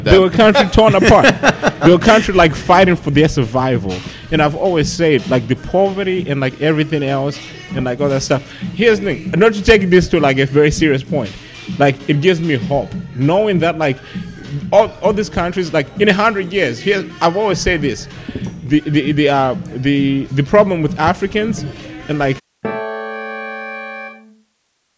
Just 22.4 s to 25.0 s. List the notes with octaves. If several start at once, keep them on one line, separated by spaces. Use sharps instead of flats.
A3 C#5 D5 G5